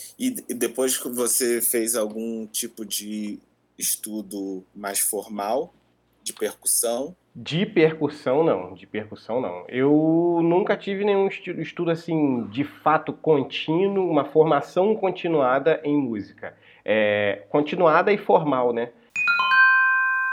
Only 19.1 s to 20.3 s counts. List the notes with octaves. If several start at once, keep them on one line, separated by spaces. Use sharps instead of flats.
D#7
F6
C6
G6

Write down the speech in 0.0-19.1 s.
E depois que você fez algum tipo de estudo mais formal de percussão, de percussão, não. De percussão, não. Eu nunca tive nenhum estudo, assim, de fato contínuo, uma formação continuada em música. É, continuada e formal, né?